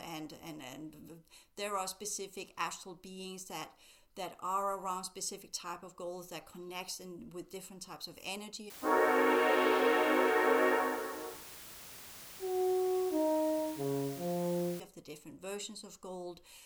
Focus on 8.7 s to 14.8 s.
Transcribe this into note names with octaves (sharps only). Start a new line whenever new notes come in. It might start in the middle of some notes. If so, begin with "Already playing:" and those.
C4 D#4 F#4 A4 A#4 C#5
F#4
D#4
C#3
F3